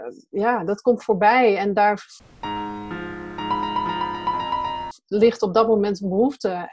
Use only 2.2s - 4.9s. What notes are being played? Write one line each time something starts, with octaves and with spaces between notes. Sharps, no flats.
G#2 A#5
F3
G#2 A#5
B5
A#5
B5
F3 A#5
B5
A#5
B5
F2
A#5
B5
A#5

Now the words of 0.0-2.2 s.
Uh, ja, dat komt voorbij en daar